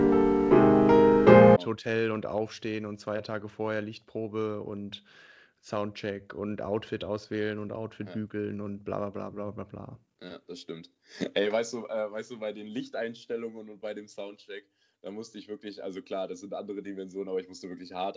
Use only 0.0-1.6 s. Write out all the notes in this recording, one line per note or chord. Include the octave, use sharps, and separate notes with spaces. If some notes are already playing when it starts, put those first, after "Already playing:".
Already playing: D3 G3 A#3
A4
C3 D#3 G#3
A#4
A#2 F3 G#3 C5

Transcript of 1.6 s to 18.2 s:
mit Hotel und Aufstehen und zwei Tage vorher Lichtprobe und Soundcheck und Outfit auswählen und Outfit ja. bügeln und bla bla bla bla bla bla. Ja, das stimmt. Ey, weißt du, äh, weißt du, bei den Lichteinstellungen und bei dem Soundcheck, da musste ich wirklich, also klar, das sind andere Dimensionen, aber ich musste wirklich hart